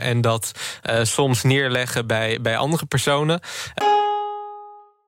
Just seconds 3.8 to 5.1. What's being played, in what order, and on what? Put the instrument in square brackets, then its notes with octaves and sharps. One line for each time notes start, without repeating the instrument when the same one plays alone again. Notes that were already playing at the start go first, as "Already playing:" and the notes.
[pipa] G#4